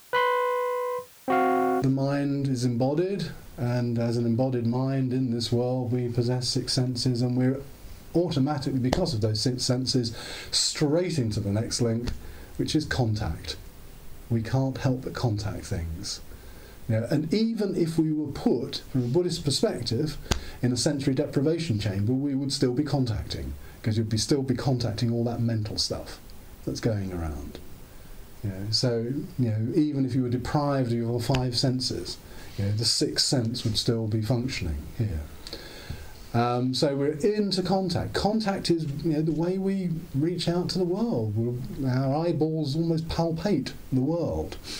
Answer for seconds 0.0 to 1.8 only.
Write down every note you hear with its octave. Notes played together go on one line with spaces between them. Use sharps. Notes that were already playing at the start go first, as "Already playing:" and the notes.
B4 B5 C6
C4 F#4 F5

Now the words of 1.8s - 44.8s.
the mind is embodied, and as an embodied mind in this world, we possess six senses, and we're automatically, because of those six senses, straight into the next link, which is contact. We can't help but contact things. And even if we were put, from a Buddhist perspective, in a sensory deprivation chamber, we would still be contacting, because you'd be still be contacting all that mental stuff that's going around. You know, so you know, even if you were deprived of your five senses, you know, the sixth sense would still be functioning here. Um, so we're into contact. Contact is you know, the way we reach out to the world. We're, our eyeballs almost palpate the world;